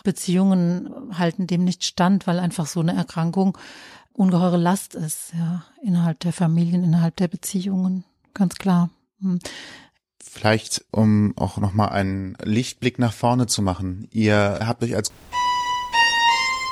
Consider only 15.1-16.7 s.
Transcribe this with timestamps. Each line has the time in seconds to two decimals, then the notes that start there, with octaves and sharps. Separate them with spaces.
15.32 B5
15.91 A#5
16.29 C6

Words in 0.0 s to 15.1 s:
Beziehungen halten dem nicht stand, weil einfach so eine Erkrankung ungeheure Last ist, ja, innerhalb der Familien, innerhalb der Beziehungen, ganz klar. Hm. Vielleicht, um auch nochmal einen Lichtblick nach vorne zu machen. Ihr habt euch als